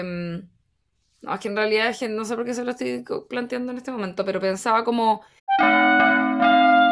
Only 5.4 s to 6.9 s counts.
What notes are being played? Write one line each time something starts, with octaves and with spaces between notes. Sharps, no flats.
G5
A3 C4 D#4 F#5
A3 C4 D#4
A3 C4 D#4 F5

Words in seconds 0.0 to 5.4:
Mm, no, es que en realidad no sé por qué se lo estoy planteando en este momento, pero pensaba como,